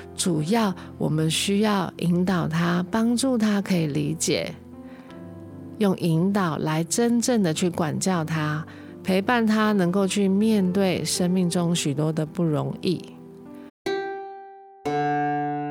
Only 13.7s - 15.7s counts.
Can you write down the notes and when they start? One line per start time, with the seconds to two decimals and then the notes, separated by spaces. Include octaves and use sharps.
13.86 G4
14.85 D3